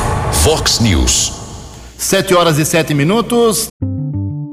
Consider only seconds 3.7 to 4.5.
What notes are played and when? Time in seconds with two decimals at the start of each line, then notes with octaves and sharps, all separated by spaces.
3.82 G2 C4
3.98 D3
4.13 G2 D4
4.30 D3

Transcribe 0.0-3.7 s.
Fox News. 7 horas e 7 minutos.